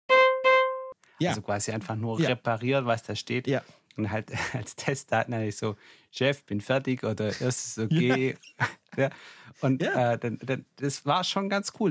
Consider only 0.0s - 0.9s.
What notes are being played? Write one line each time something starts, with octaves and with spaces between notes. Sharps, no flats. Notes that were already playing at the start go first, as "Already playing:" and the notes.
C5
C5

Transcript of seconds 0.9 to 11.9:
Ja. Also quasi einfach nur Ja. repariert, was da steht. Ja. Und halt als Testdaten hatte ich so, Chef, bin fertig oder ist es okay? ja. Und Ja. Äh, dann, dann, das war schon ganz cool.